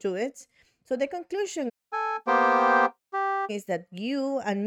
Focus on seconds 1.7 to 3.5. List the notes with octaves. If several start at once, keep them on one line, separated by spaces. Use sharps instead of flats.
A4 G#5
A#3 B3 G4 C5 G5
G4